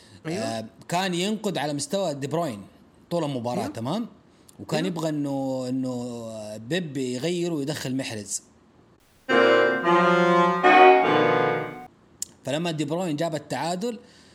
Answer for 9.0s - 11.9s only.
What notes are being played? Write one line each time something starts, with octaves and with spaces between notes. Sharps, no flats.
A#2 D3 A#3 C4 E4 F#4
F3 F#3
A#3 C#4 D#4 F#4
B2 D3 D#3 F3 A3 F#5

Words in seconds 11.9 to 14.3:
فلما دي بروين جاب التعادل